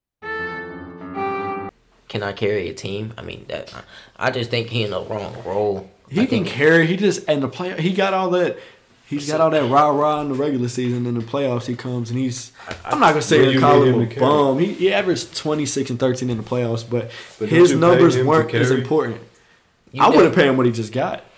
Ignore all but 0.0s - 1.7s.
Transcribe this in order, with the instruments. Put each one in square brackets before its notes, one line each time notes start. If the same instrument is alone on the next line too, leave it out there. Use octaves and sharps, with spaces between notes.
[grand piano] E2 [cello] A4
[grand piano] F2
F2
F#2
F2
F#2
[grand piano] G#2 [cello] G4
[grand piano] G2